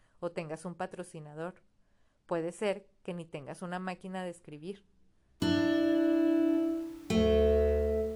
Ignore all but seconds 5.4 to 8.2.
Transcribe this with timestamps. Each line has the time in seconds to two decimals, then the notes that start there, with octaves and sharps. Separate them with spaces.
5.42 D4 E4
7.10 D2 A3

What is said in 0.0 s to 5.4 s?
o tengas un patrocinador. Puede ser que ni tengas una máquina de escribir.